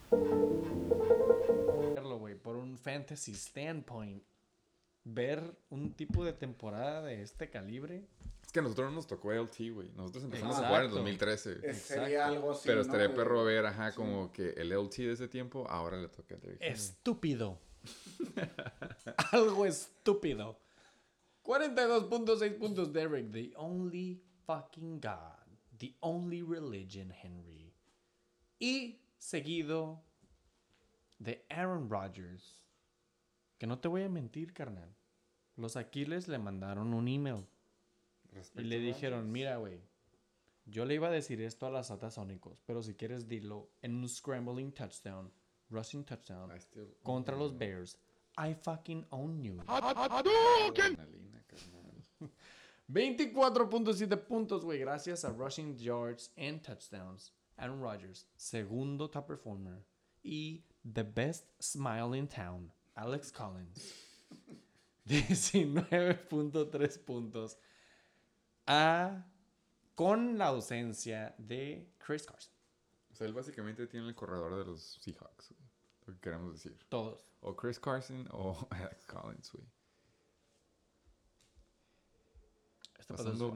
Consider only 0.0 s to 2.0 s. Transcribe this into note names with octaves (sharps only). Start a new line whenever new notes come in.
G2 A#4
A4
G2 A4
A#4
E3
F2
A3 A#4
A4
A3 A#4
C5
A3 A#4
C5
G2 A#4
C5
D3 A#4
A4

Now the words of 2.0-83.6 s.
verlo, güey, por un fantasy standpoint. Ver un tipo de temporada de este calibre. Es que a nosotros no nos tocó LT, güey. Nosotros empezamos a jugar en 2013. Es- Exacto. sería algo así. pero ¿no? estaría De- perro ver, ajá, como que el LT de ese tiempo ahora le toca a Henry. Estúpido. Algo estúpido. 42.6 puntos, Derek. The only fucking God. The only religion, Henry. Y seguido de Aaron Rodgers. Que no te voy a mentir, carnal. Los Aquiles le mandaron un email. Y le dijeron, mira, güey. Yo le iba a decir esto a las Satasónicos, pero si quieres dilo en un scrambling touchdown, rushing touchdown contra los Bears. I fucking own you. Adrenalina, carnal. 24.7 puntos, güey, gracias a rushing yards and touchdowns. Aaron Rodgers, segundo top performer. Y the best smile in town, Alex Collins. 19.3 puntos. A, con la ausencia de Chris Carson. O sea, él básicamente tiene el corredor de los Seahawks, güey. Lo que queremos decir. Todos. O Chris Carson o Alex Collins, güey. Pasando